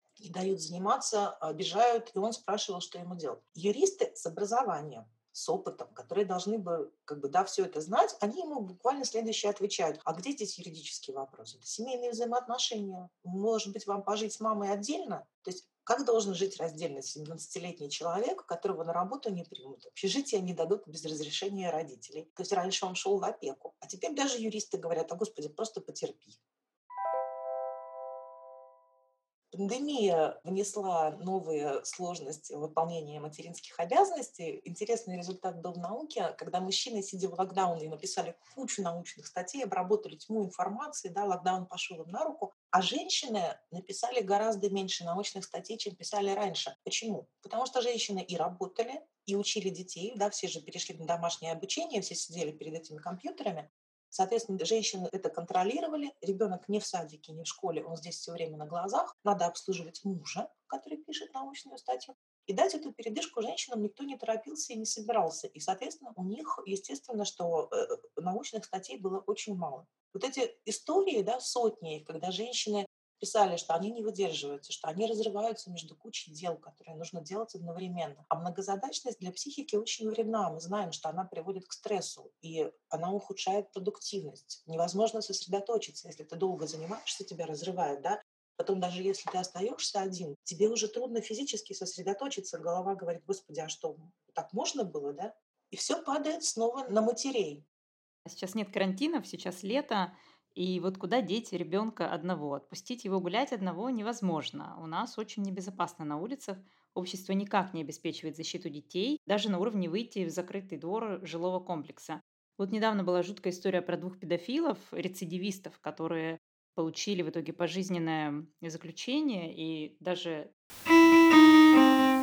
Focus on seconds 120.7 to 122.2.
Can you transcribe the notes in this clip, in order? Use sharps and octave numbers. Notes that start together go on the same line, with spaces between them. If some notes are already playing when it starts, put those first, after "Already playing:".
E4
D#4
C4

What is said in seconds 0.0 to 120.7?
не дают заниматься, обижают, и он спрашивал, что ему делать. Юристы с образованием с опытом, которые должны бы, как бы, да, все это знать, они ему буквально следующее отвечают. А где здесь юридический вопрос? Это семейные взаимоотношения. Может быть, вам пожить с мамой отдельно? То есть как должен жить раздельно 17-летний человек, которого на работу не примут? Общежитие не дадут без разрешения родителей. То есть раньше он шел в опеку. А теперь даже юристы говорят, а господи, просто потерпи. Пандемия внесла новые сложности в выполнении материнских обязанностей. Интересный результат был в науке, когда мужчины, сидя в локдауне, написали кучу научных статей, обработали тьму информации, да, локдаун пошел им на руку, а женщины написали гораздо меньше научных статей, чем писали раньше. Почему? Потому что женщины и работали, и учили детей, да, все же перешли на домашнее обучение, все сидели перед этими компьютерами, Соответственно, женщины это контролировали. Ребенок не в садике, не в школе, он здесь все время на глазах. Надо обслуживать мужа, который пишет научную статью. И дать эту передышку женщинам никто не торопился и не собирался. И, соответственно, у них, естественно, что э, научных статей было очень мало. Вот эти истории, да, сотни, когда женщины писали, что они не выдерживаются, что они разрываются между кучей дел, которые нужно делать одновременно. А многозадачность для психики очень вредна. Мы знаем, что она приводит к стрессу, и она ухудшает продуктивность. Невозможно сосредоточиться, если ты долго занимаешься, тебя разрывает, да, Потом даже если ты остаешься один, тебе уже трудно физически сосредоточиться. Голова говорит, господи, а что, так можно было, да? И все падает снова на матерей. Сейчас нет карантинов, сейчас лето, и вот куда деть ребенка одного? Отпустить его гулять одного невозможно. У нас очень небезопасно на улицах. Общество никак не обеспечивает защиту детей, даже на уровне выйти в закрытый двор жилого комплекса. Вот недавно была жуткая история про двух педофилов, рецидивистов, которые получили в итоге пожизненное заключение, и даже